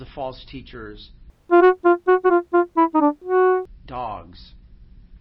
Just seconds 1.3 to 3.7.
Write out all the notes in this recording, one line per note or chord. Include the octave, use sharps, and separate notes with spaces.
F4
F#4
F4
F#4
F#4
F4
F4
E4
D#4
D4
F#4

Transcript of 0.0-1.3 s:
the false teachers